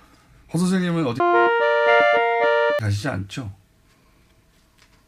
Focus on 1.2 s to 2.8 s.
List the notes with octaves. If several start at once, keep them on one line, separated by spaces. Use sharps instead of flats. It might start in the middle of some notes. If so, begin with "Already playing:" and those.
Already playing: F4
A#4
D5
F5
A#4
D5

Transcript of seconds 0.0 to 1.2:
허 선생님은 어디